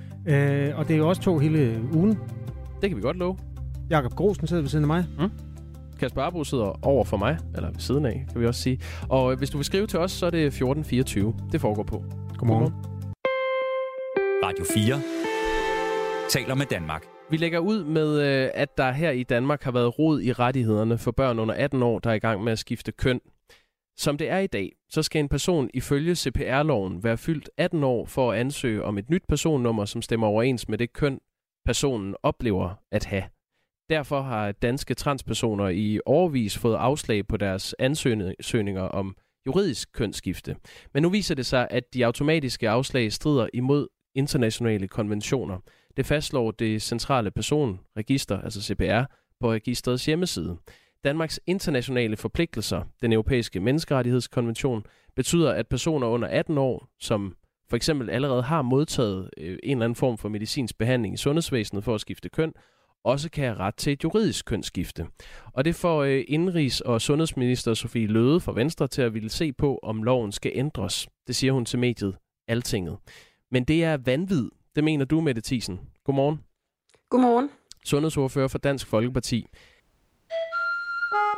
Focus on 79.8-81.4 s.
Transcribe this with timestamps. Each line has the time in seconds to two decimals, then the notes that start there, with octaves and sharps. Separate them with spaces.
80.31 E5
80.52 F6
81.13 G#4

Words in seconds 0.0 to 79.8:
Øh, og det er jo også to hele ugen. Det kan vi godt love. Jakob Grosen sidder ved siden af mig. Mm. Kasper Arbro sidder over for mig, eller ved siden af, kan vi også sige. Og hvis du vil skrive til os, så er det 1424. Det foregår på. Godmorgen. Godmorgen. Radio 4 taler med Danmark. Vi lægger ud med, øh, at der her i Danmark har været rod i rettighederne for børn under 18 år, der er i gang med at skifte køn. Som det er i dag, så skal en person ifølge CPR-loven være fyldt 18 år for at ansøge om et nyt personnummer, som stemmer overens med det køn, personen oplever at have. Derfor har danske transpersoner i overvis fået afslag på deres ansøgninger om juridisk kønsskifte. Men nu viser det sig, at de automatiske afslag strider imod internationale konventioner. Det fastslår det centrale personregister, altså CPR, på registrets hjemmeside. Danmarks internationale forpligtelser, den europæiske menneskerettighedskonvention, betyder, at personer under 18 år, som for eksempel allerede har modtaget øh, en eller anden form for medicinsk behandling i sundhedsvæsenet for at skifte køn, også kan have ret til et juridisk kønsskifte. Og det får øh, indrigs- og sundhedsminister Sofie Løde fra Venstre til at ville se på, om loven skal ændres. Det siger hun til mediet Altinget. Men det er vanvid, det mener du, Mette Thiesen. Godmorgen. Godmorgen. Sundhedsordfører for Dansk Folkeparti.